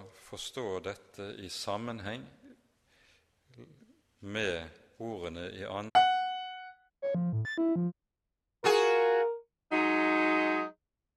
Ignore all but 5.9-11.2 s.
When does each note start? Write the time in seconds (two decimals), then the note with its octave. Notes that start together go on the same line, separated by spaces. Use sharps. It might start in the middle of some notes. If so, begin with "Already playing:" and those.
5.95 F#5
7.02 C#5
7.15 F3
7.33 A2
7.45 A6
7.58 E4
7.76 F3
8.64 F4 F#4 G#4 A#4
9.72 F#3 G#3 D#4